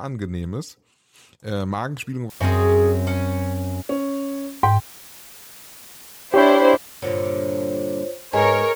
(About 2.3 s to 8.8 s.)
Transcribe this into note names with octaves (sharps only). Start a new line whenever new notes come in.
F#2 C4 C#4 D#4 G#4
C#4
C#4
G#2 G5
D4 E4 G4 C5 C#5 G5
G2 A#2 D3 F4 C5 C#5
G#2 B3 G#4 A#4 B4 C#5 D#5 G#5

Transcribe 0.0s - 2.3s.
Angenehmes. Äh, Magenspiegelung